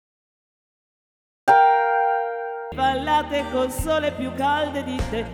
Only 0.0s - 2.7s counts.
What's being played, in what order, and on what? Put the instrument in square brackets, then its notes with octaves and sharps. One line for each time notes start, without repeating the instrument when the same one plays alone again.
[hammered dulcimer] A#4 F5 G5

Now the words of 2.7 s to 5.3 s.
vallate col sole più calde di te.